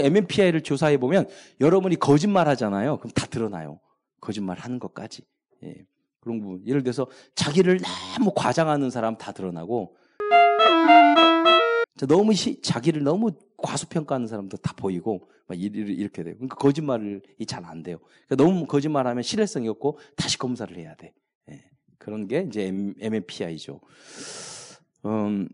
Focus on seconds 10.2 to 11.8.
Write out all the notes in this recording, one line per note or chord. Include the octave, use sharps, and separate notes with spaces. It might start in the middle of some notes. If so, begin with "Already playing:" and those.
Already playing: G#4
F5
A4 E5
F4
E4
D4
D#4 F5
D4
E4 E5
F4 E5
A#4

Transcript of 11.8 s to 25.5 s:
너무 시, 자기를 너무 과소평가하는 사람도 다 보이고 막 이렇게 돼요. 그러니까 거짓말이 잘안 돼요. 그러니까 너무 거짓말하면 신뢰성이 없고 다시 검사를 해야 돼. 예. 그런 게 이제 MMPI죠. 음,